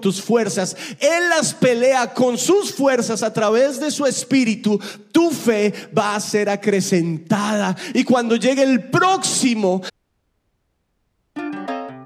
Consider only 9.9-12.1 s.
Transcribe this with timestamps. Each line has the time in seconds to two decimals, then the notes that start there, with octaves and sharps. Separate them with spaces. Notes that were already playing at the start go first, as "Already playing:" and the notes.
11.36 D4 F4
11.52 F#3 G3
11.68 C4 A4 C#5 D#5 F5 A#5
11.88 C3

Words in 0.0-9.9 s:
tus fuerzas, Él las pelea con sus fuerzas a través de su espíritu, tu fe va a ser acrecentada. Y cuando llegue el próximo,